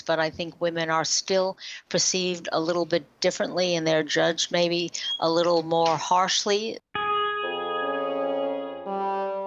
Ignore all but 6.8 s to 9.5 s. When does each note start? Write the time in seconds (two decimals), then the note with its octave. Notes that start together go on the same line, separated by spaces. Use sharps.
6.95 G#4
7.43 F2
7.83 C#4
8.86 G3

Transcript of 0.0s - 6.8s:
but I think women are still perceived a little bit differently and they're judged maybe a little more harshly